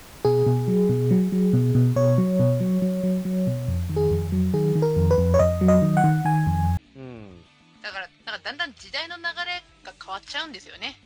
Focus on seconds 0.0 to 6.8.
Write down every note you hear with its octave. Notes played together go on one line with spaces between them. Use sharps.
B2 G#4
B2
F#3
B2
F#3
F#3
B2
B2
B2 C#5
F#3
B2
F#3
F#3
F#3
F#3
B2
F2
D#3
G#4
F2
F#3
D#3 G#4
D#3
A#4
F2
B4
F2
C#5
F2 D#5
F#3
D#5
D#3
F#5
D#3
D#3 G#5
F2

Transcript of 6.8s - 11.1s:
うん。だから、なんかだんだん時代の流れが変わっちゃうんですよね。